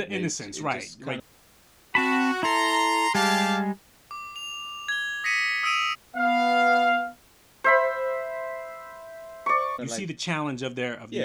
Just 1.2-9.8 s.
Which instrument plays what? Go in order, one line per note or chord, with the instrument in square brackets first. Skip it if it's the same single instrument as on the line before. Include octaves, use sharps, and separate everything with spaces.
[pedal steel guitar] C4 A5 B5 [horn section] F#4
[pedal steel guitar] E4 A4 [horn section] A#5 C6
[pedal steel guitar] G3 G#3 G#4 [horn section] G4 F5 A5
[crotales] D6
F7
G#6 G7
D#6 A#6 B6 C#7 D#7
D#6 E6 G#6 D7 D#7 F7
[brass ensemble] B3 F5
[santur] C5 E5 B5
D5 C#6